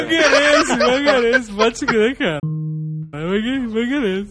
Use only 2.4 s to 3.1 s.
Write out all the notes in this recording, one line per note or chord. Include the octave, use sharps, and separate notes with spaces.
D#3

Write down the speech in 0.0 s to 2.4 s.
Mangueirense, mangueirense, pode crer, cara.